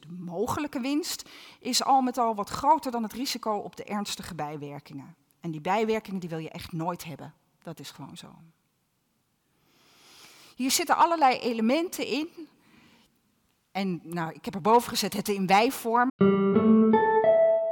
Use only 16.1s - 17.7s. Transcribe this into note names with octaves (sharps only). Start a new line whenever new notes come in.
G3
A3
A4
E5